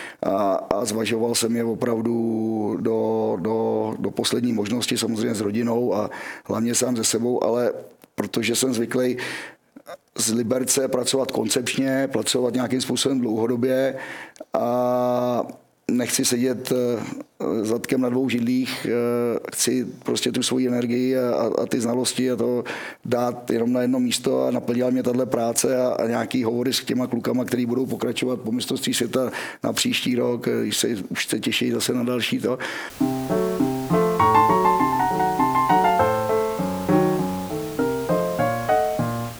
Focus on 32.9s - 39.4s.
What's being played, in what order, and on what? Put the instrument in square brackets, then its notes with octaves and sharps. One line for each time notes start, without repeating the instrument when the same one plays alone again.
[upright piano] C3
F#3 A3
C3
F3 A3
A2 A#5 C#6
A5 C6
F#3 A3 A#5 C#6
A5 C6
C3 A5 C6
A5
F#5 A#5
D#3 F#3 A3
F#5 A#5
C3 A5 C6
A5 C6
F#3 A3 F#5 A#5
F5 A5
A2 A4 C5
A3
F#2
D#3 F#3
F#2
D#3 A3
C3 A#4
F3 A3 C5 D#5
A#2 C#5 F5
A3 D#5 F#5
A#2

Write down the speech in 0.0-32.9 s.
a, a zvažoval jsem je opravdu do, do, do poslední možnosti, samozřejmě s rodinou a hlavně sám ze sebou, ale protože jsem zvyklý z Liberce pracovat koncepčně, pracovat nějakým způsobem dlouhodobě a nechci sedět eh, zadkem na dvou židlích, eh, chci prostě tu svoji energii a, a ty znalosti a to dát jenom na jedno místo a naplnila mě tahle práce a, a nějaký hovory s těma klukama, který budou pokračovat po mistrovství světa na příští rok, když se už se těší zase na další to,